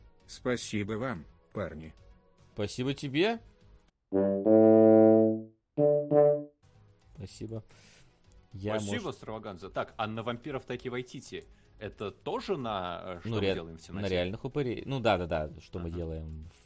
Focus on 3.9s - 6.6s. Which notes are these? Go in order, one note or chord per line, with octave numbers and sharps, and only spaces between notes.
G2
A2
D3
D3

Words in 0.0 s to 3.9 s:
Спасибо вам, парни. Спасибо тебе.